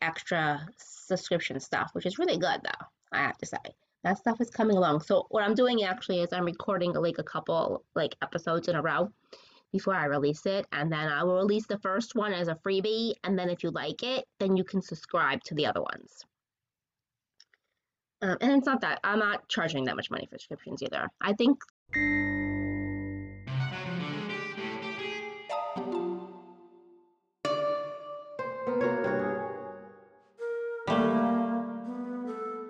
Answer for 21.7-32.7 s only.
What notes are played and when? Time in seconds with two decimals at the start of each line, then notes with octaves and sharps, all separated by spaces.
21.93 G1 D4 A#6 C7
23.47 C3
23.60 F#5
23.72 F#3
23.86 F3
24.00 D3
24.12 G#3
24.29 G4
24.57 A2
24.82 G4
24.98 G#4
25.50 D5 E5 F5 A5 A#5 D#6
25.76 F#3 B3 G4
25.92 F4 A5
27.45 D5
28.39 C5
28.67 B3 A#4
28.81 A#3 F#4 A#4 C#5
29.04 G2 F#4 C#5
29.19 G#4
30.39 A#4
30.87 G3 A3 A#3
31.85 B3
32.26 A4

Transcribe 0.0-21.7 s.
extra subscription stuff, which is really good though, I have to say. That stuff is coming along. So what I'm doing actually is I'm recording like a couple like episodes in a row before I release it. And then I will release the first one as a freebie. And then if you like it, then you can subscribe to the other ones. Um, and it's not that I'm not charging that much money for subscriptions either. I think